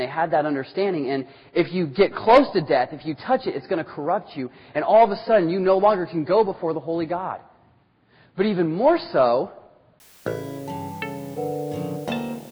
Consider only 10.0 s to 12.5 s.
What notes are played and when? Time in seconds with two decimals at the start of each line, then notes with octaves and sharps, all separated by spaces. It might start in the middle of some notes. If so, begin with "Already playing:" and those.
10.26 A1 C#3 E4
10.68 G2 E3 A5
11.02 C#3 A4
11.36 D3 A#4 B4 F#5
11.71 A2 C#3 F3
12.08 E1 D2 A#3 C4 C5 A5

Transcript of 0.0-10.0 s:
They had that understanding. And if you get close to death, if you touch it, it's going to corrupt you. And all of a sudden, you no longer can go before the holy God. But even more so,